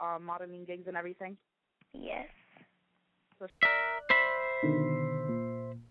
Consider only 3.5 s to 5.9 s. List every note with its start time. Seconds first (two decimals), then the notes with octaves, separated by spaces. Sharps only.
3.63 A#4 D5 E5 F#6
4.10 C5 E5 B5
4.63 B2 D3 D#3
5.29 A#2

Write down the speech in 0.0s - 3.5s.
um, modeling gigs and everything. Yes. So